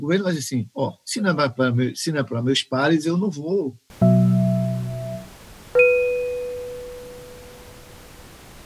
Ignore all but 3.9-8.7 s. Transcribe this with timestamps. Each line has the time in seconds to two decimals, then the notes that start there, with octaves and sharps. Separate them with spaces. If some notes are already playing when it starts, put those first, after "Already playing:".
4.02 B2 F#3 E5
5.75 B4 D#7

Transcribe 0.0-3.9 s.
governo dizer assim, ó, oh, se não é para é meus pares, eu não vou